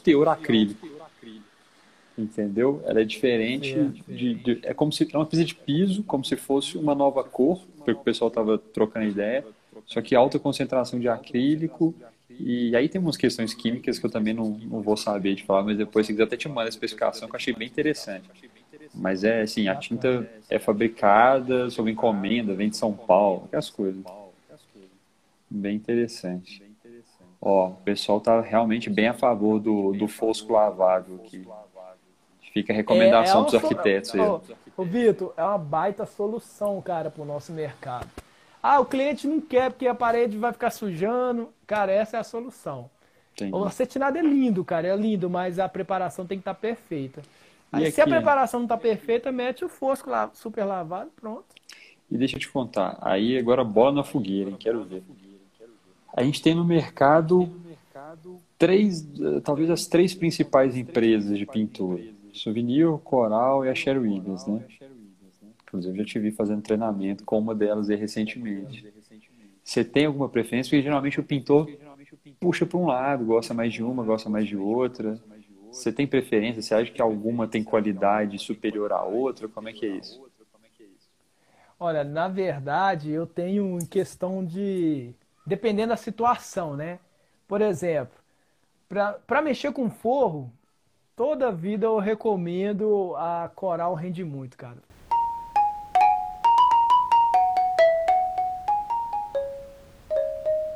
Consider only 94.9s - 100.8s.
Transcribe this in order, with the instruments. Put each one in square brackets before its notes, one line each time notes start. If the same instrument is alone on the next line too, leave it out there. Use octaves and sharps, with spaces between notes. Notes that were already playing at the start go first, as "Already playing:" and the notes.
[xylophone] A#5
G#5
F#5
G#5
A#5
B5
A#5
B5
A#5
F#5
F#5
E5
F#5
F#5
G#5
A#5
G#5
C#5
D#5
C#5
D#5